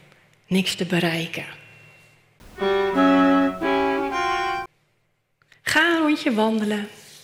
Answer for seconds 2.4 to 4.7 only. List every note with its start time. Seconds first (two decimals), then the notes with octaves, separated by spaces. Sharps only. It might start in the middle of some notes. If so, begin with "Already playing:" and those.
2.56 G3 F#4
2.95 F#3 C#4 E5
3.60 C#4 E4 G4
4.11 F4 F#4 G5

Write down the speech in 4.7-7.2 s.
Ga een rondje wandelen,